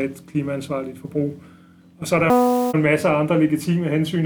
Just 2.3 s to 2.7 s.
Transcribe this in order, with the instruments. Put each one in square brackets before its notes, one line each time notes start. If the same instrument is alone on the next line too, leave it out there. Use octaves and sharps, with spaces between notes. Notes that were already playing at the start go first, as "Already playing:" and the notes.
Already playing: [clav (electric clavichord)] B3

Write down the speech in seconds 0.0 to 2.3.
et klimaansvarligt forbrug. Og så er der